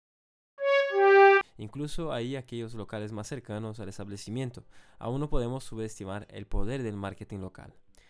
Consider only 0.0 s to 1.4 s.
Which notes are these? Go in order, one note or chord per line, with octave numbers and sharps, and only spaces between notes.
C#5
G4